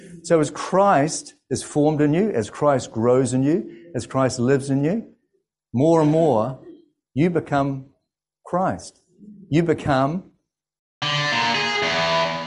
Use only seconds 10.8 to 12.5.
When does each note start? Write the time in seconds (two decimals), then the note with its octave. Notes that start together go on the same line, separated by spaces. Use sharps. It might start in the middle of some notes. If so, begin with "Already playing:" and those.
11.03 D3
11.32 A#2
11.55 G#4
11.82 E2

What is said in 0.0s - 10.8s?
So as Christ is formed in you, as Christ grows in you, as Christ lives in you, more and more you become Christ. You become